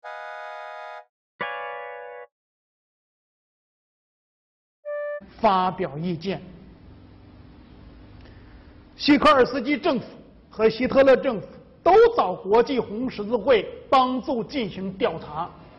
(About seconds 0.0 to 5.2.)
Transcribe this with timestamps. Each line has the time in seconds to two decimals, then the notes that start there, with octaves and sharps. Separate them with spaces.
0.04 B4 D#5 F5 F#5 G#5
1.41 B4 C#5 D5 F5 G#5
4.86 D5